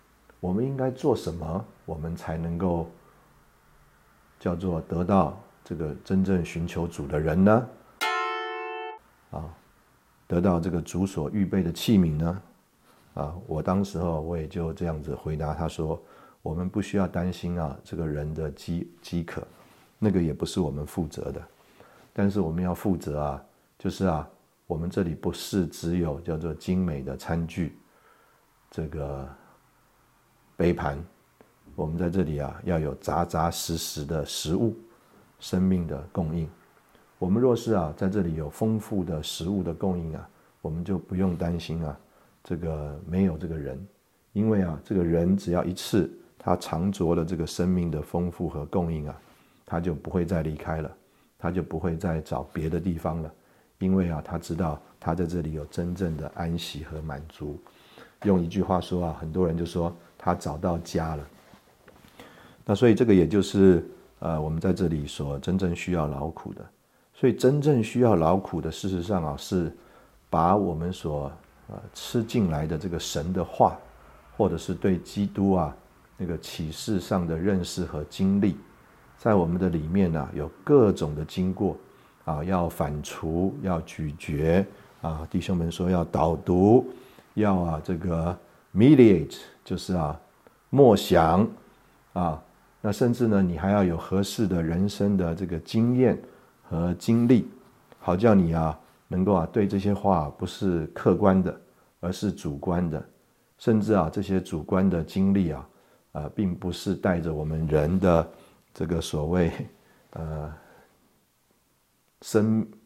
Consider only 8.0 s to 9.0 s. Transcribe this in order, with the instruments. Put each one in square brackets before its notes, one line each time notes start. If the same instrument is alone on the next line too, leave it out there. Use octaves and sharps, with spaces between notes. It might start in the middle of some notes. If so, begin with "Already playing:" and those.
[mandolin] F4 F#4 A4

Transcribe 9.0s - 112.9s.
啊，得到这个主所预备的器皿呢？啊，我当时候我也就这样子回答他说：我们不需要担心啊，这个人的饥饥渴，那个也不是我们负责的，但是我们要负责啊。”就是啊，我们这里不是只有叫做精美的餐具，这个杯盘，我们在这里啊要有扎扎实实的食物，生命的供应。我们若是啊在这里有丰富的食物的供应啊，我们就不用担心啊这个没有这个人，因为啊这个人只要一次他尝着了这个生命的丰富和供应啊，他就不会再离开了，他就不会再找别的地方了。因为啊，他知道他在这里有真正的安息和满足。用一句话说啊，很多人就说他找到家了。那所以这个也就是呃，我们在这里所真正需要劳苦的。所以真正需要劳苦的，事实上啊，是把我们所呃吃进来的这个神的话，或者是对基督啊那个启示上的认识和经历，在我们的里面呢，有各种的经过。啊，要反刍，要咀嚼啊！弟兄们说要导读，要啊这个 mediate，就是啊 默想啊。那甚至呢，你还要有合适的人生的这个经验和经历，好叫你啊能够啊对这些话不是客观的，而是主观的，甚至啊这些主观的经历啊啊，并不是带着我们人的这个所谓呃。生